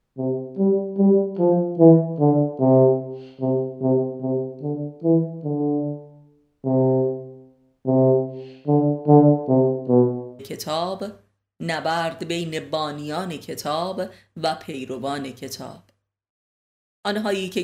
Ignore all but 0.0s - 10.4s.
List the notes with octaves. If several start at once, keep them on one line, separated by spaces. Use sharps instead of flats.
C3
G3
G3
F3
E3
D3
C3
C3
C3
C3
D3
E3
D3
C3
C3
D3
D3
C3
B2